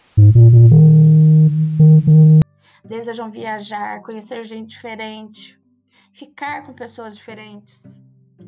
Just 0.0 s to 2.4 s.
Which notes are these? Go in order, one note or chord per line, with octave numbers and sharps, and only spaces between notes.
G#2
A#2
A#2
D#3
D#3
D#3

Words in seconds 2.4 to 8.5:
desejam viajar, conhecer gente diferente, ficar com pessoas diferentes.